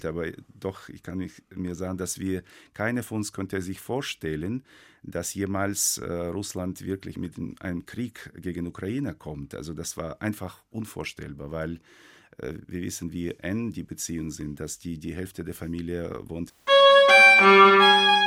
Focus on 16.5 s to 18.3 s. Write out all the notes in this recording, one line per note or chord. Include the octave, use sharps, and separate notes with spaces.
C#5
G5
G3
G#5